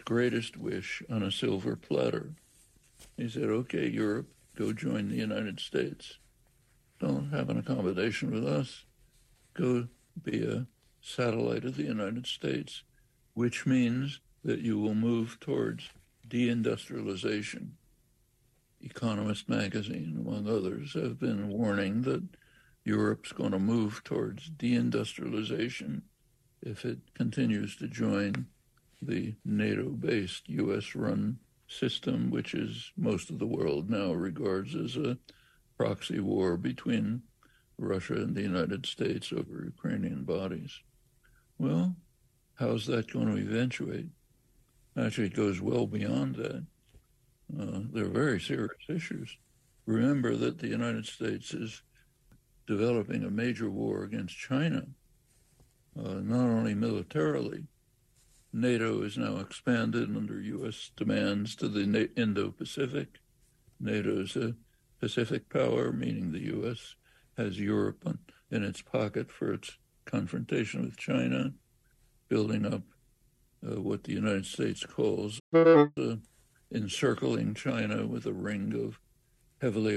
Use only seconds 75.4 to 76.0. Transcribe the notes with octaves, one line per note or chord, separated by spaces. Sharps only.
E3
E3
D3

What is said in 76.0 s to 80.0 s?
uh, encircling China with a ring of heavily